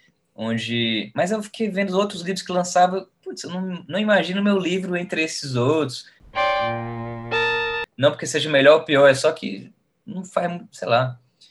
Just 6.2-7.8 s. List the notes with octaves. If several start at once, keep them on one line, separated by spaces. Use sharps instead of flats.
C#5 D5 G5 C6
A#2
A#4 A5 D#6